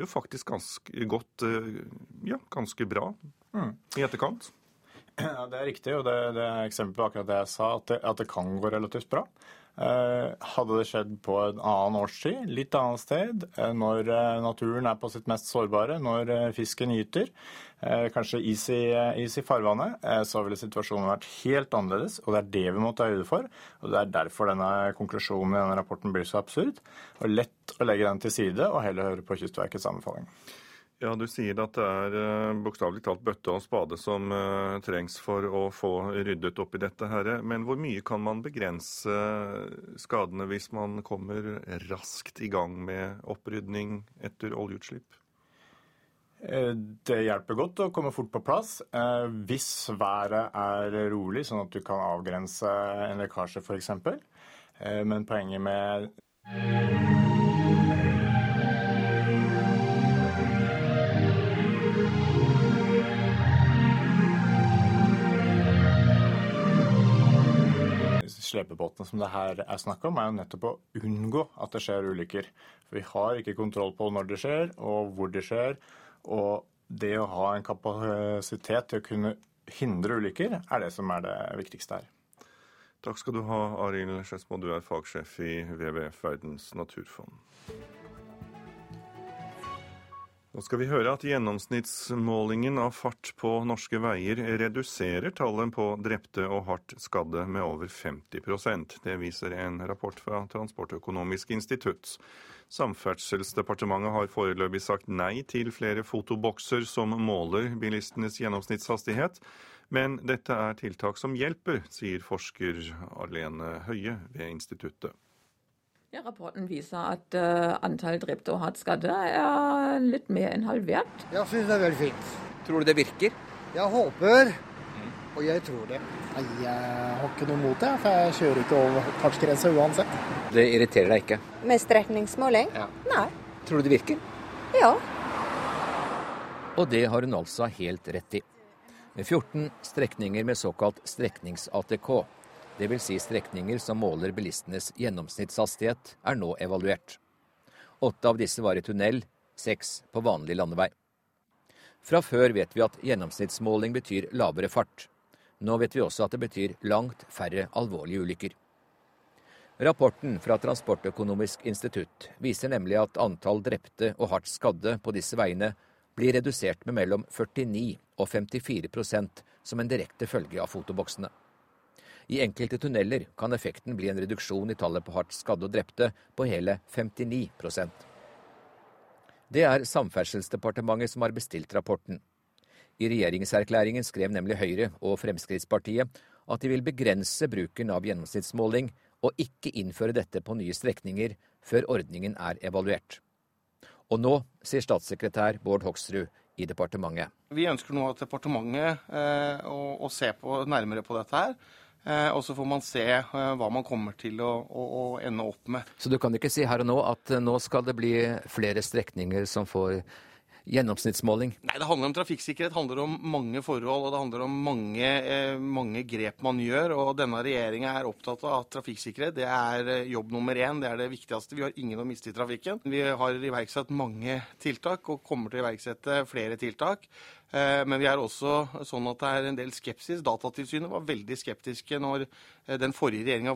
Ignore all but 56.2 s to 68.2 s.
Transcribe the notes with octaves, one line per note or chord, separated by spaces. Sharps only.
A#2 G3 A#3 G#5
G2 D3 G#3 A#5
A#2 G#3
G2 D#3 G#3 G#5
F2 C3 D#3
A#2 G#3 G5
C3 G3 A#3
A#2 G3 A#3
A#2 F3 A#3 G5
A#2 G3 A#3 G5
C3 G3 A#3
F2 C3 G3
A#2 G3 A#3 F5
C3 D#3 A#3 D#5
G#2 D#3 G3 G4
A#2 F3 G#3 G#4
A#2 G#3 A#4
F2 D3 F3 G#3 G#4
C3 G3 A#3 A#4
A#2 G3 A#3
A#2 G3 A#3 G#5
F2 C3 D#3 A#5
C3 G3 A#3
C3 F3 G#3 G#5
A#2 F3 A#3 G5
G2 F3 G#3
A#2 G3 A#3 G5
G#2 F3 A#3 F5
F2 C3 F3 A#3 D#5
A#2 F3 A#3
A#2 G#3 D5
C3 D#3 G3 A#3
A#2 G3 A#3 C5
C3 D#3 A#3 D5
G2 D3 G#3 D5
C3 G3 A#3 D#5